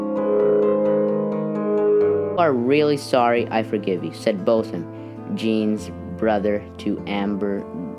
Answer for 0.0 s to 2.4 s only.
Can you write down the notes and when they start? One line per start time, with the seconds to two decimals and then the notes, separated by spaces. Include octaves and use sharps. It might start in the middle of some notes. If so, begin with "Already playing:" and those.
Already playing: G#2 F3 C#4 F4
0.16 G#3 B4
0.39 D#3 B4
0.62 G#3 C5
0.85 D#3 B4
1.08 D#3
1.32 D#3
1.55 G#3
1.77 G#3
2.01 G2